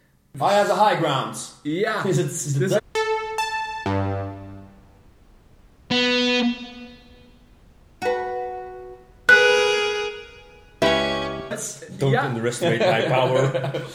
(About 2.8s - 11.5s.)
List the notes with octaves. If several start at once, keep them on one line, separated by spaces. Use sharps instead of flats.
A4
A5
G2
B3
F#4 B4
G#4 A#4 B4 F#6
C#2 C#4 E4 G4 B4 C#5 E5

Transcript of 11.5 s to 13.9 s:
het- Don't ja, underestimate my power.